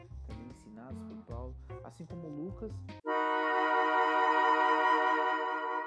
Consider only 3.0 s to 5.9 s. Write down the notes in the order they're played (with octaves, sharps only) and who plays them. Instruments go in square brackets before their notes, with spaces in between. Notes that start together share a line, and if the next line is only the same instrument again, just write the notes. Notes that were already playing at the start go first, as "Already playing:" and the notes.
[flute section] D#4 F#4 A#4 B5